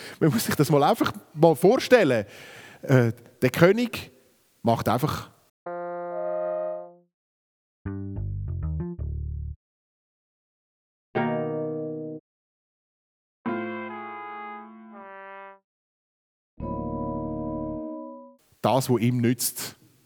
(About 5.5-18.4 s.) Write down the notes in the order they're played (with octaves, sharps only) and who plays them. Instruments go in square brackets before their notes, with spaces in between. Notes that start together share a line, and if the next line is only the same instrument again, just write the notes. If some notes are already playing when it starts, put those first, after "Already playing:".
[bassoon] F3
[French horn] D#5
[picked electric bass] G2
G1
F1
D#2
F3
D1
[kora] B2 D#3 A#3
[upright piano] A2 F4 [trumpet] C5
[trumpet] G#4
G3
[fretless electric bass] D1 D2 F3 [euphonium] A#3 [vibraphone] B3 C#5 B5 [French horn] D#4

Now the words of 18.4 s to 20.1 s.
das, was ihm nützt.